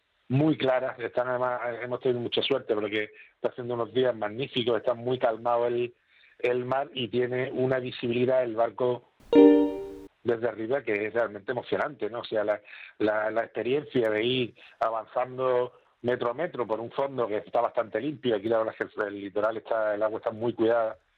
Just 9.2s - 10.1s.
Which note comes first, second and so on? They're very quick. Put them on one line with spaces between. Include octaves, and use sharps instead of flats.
A#4 D4 G4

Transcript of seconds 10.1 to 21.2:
desde arriba que es realmente emocionante, ¿no? O sea, la, la, la experiencia de ir avanzando metro a metro por un fondo que está bastante limpio. Aquí la verdad es que el litoral está, el agua está muy cuidada,